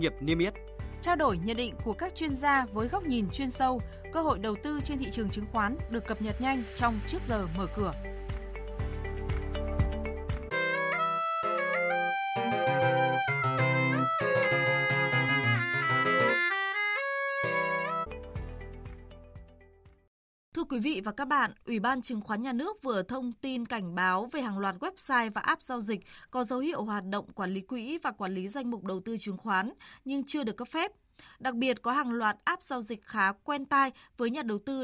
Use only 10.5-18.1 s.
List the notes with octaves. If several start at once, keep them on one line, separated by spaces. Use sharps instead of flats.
E3 G3 C5
C#5
F5
E5
F3 G#3 E5
C#5
F5
G5
G3 A#3
F3 G#3
C#3 F3
C3 E3
C#3 F5
C3 E5
C3 E3 C5
C5
E5
F3 G#3 C#5
E3 G3
G#4
C#3 F3
C#3 F3
C#3 F3
C3 E3
C#3
A#2
F4
C#3
E4
C3 E3
F3 G#3 E4
G3 A#3
F4
G4
G#4
C#5
E3 G3
E5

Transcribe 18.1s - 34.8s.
Thưa quý vị và các bạn, Ủy ban Chứng khoán Nhà nước vừa thông tin cảnh báo về hàng loạt website và app giao dịch có dấu hiệu hoạt động quản lý quỹ và quản lý danh mục đầu tư chứng khoán nhưng chưa được cấp phép. Đặc biệt có hàng loạt app giao dịch khá quen tai với nhà đầu tư